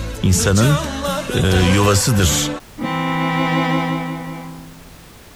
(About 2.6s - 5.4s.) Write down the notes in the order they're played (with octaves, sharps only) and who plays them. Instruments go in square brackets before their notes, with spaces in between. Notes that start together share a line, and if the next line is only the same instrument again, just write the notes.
[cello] E3 C4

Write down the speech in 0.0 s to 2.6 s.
İnsanın e, yuvasıdır